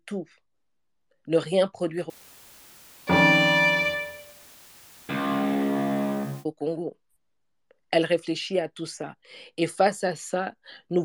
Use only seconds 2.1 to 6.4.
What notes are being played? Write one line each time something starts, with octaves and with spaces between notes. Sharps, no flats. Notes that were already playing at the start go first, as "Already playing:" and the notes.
F2 D#3 C#4 D5
C#2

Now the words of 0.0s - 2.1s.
tout, ne rien produire